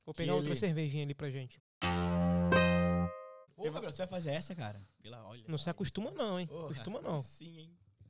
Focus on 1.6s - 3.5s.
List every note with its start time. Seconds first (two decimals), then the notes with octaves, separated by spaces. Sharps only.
1.83 F2
2.52 C5 D#5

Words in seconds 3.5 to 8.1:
Pô, Gabriel, você vai fazer essa, cara? Pela, olha. Não se acostuma não, hein? Porra, Costuma não. Aí sim, hein?